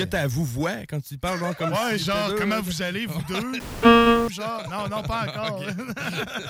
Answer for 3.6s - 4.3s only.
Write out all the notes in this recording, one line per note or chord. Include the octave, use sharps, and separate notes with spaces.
A#3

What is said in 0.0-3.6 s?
que t'as vous voix quand tu parles, genre, comme Ouais, si genre, deux, comment là? vous allez, vous deux?